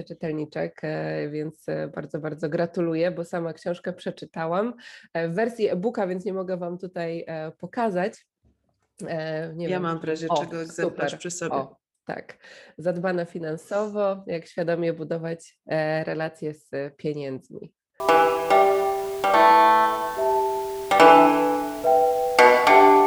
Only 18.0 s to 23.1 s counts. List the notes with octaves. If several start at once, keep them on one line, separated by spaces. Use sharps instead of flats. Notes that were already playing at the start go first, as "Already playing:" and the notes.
Already playing: G4 E5 G5 B5 D6
E3
G3 G4 E5 G5
G3
A3 E4 B4 E5 G5 B5
G4 E5 A5
G3
E3 D4 A4 E5 A5
B4 E5 G5
B2
D3 G4 E5 G5 D6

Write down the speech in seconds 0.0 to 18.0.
czytelniczek, więc bardzo, bardzo gratuluję, bo sama książkę przeczytałam w wersji e-booka, więc nie mogę Wam tutaj pokazać. Nie ja wiem. mam w razie o, czego egzemplarz super. przy sobie. O, tak, zadbane finansowo, jak świadomie budować relacje z pieniędzmi.